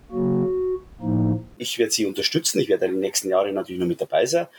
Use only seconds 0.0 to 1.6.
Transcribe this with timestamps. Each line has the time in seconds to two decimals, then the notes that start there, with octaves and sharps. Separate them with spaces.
0.12 C#3 F#3 A#3 F#4
1.01 A2 F3 A#3 D#4